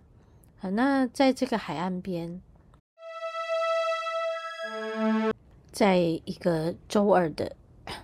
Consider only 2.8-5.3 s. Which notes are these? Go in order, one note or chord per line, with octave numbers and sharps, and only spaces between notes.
E5
G#6
A3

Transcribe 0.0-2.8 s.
好，那在这个海岸边，